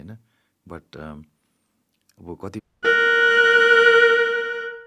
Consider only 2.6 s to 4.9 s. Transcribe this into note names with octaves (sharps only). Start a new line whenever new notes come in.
A#4 F#6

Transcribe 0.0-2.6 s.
होइन। बट अब कति